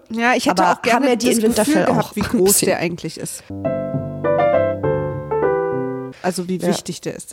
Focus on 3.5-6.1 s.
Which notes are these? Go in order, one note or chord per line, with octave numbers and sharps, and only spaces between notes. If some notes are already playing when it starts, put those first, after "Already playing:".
Already playing: G2
G1 C5 E5
G1
E3 B4 D5
D5 F5
G2 C5 E5
D2 A4 C5
D2
A4
E3 G4 B4
C3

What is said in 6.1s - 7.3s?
Also wie wichtig ja. der ist.